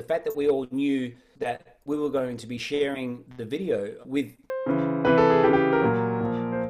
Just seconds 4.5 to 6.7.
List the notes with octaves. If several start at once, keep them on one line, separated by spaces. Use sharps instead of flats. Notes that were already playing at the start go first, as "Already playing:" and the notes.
Already playing: C5
C#3 E3
C3 E3 B4
A4
G#4
C#3 E3 G4
G4
A#4
A#2 F#3
A#2 F3
C5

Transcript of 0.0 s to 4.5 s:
fact that we all knew that we were going to be sharing the video with